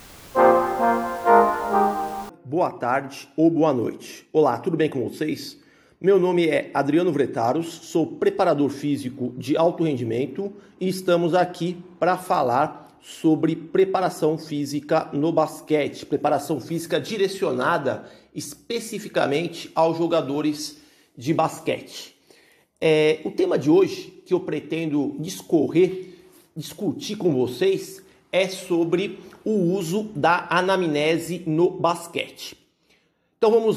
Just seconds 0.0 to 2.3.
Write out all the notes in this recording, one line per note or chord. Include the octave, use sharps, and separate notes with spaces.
A#2 F3 C4 G4 C5
A#3 F4 C5
G#3 D4 F4 A#4
G#3 D#4 G4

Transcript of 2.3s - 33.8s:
boa tarde ou boa noite. Olá, tudo bem com vocês? Meu nome é Adriano Vretaros, sou preparador físico de alto rendimento e estamos aqui para falar sobre preparação física no basquete, preparação física direcionada especificamente aos jogadores de basquete. É, o tema de hoje que eu pretendo discorrer, discutir com vocês é sobre o uso da anamnese no basquete. Então vamos